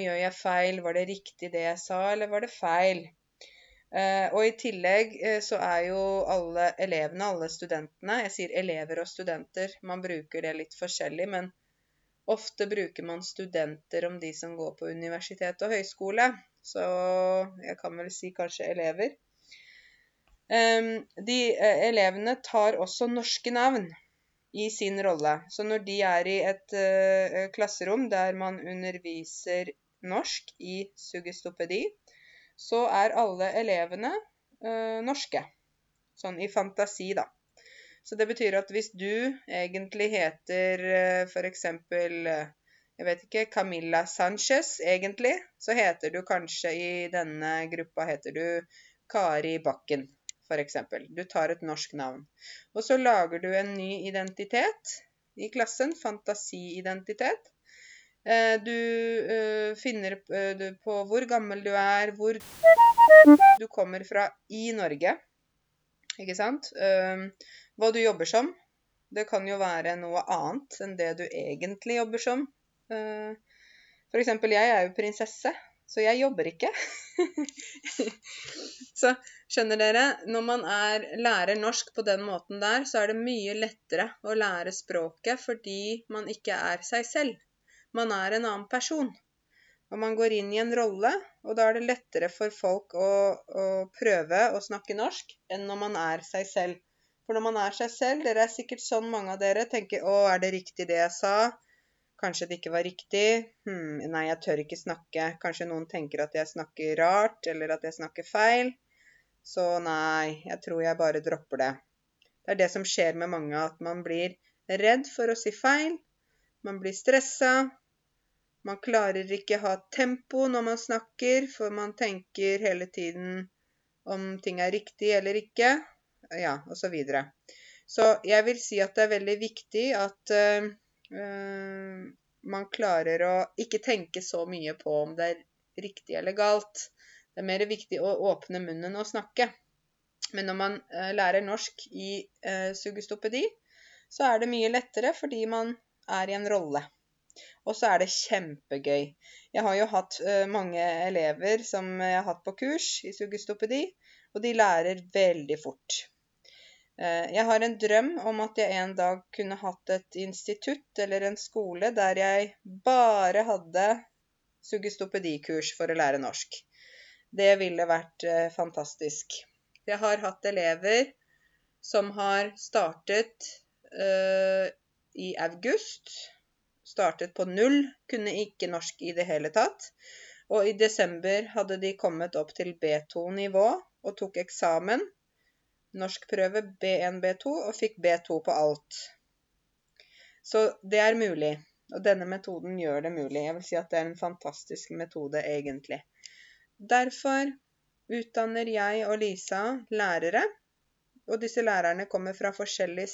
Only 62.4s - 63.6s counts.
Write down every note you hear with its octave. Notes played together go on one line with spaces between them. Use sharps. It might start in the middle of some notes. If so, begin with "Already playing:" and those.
E5
A#5
A#5
D#5
D4
G5